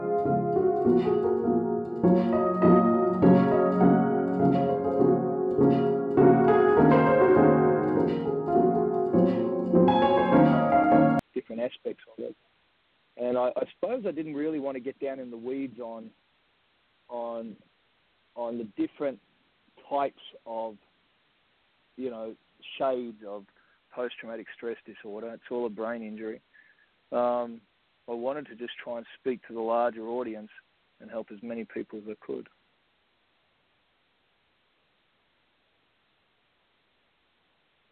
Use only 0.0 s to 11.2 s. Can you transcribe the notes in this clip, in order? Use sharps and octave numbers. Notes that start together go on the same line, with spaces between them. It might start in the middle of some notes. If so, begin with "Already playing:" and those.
Already playing: C#3 F3 G#3 F4
C#3 F3 G#3 F4
F#4
A#2 F3 A#3 F#4
G#4
A#4
A#2 F3 A#3
A#2 F#3 A#3 C#5
D#5
A#2 F#3 A#3 D#5
C#3 F#3 A#3 C#4 C#5
D#5
C#3 F#3 A#3 C#4 F#5
C#3 F3 A#3 C#4 F5
C#5
C5
G#4
C#3 F3 A#3 C#4 F#4
C#3 F3 A#3 C#4
C#3 F3 A#3 C#4 F#4
G#4
D#3 A#3 C#4 A#4
C5
C#5
F#4
D#3 A#3 C#4 G#4
F3 A#3 C#4 A#4
G#4
F4
F3 A#3 C#4 F#4
G#4
A#2 F#3 C4 C#5
A#2 F#3 C4
G#5
C#5
C5
D#3 A#3 C#4 C#5
D#5
F5
D#3 A#3 C#4 C#5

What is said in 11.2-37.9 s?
different aspects of it and I, I suppose I didn't really want to get down in the weeds on on on the different types of you know shades of post traumatic stress disorder. It's all a brain injury. Um, I wanted to just try and speak to the larger audience and help as many people as I could.